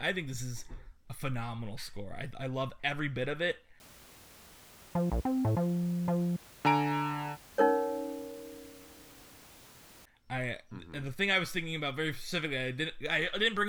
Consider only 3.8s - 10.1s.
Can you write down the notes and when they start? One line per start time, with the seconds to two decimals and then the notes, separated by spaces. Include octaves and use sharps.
4.95 F3
5.12 A#1
5.25 C4
5.45 A2
5.57 F3
6.08 F3
6.65 D3 G#5 A#5 D7
7.58 C#4 D#4 A#4 C#5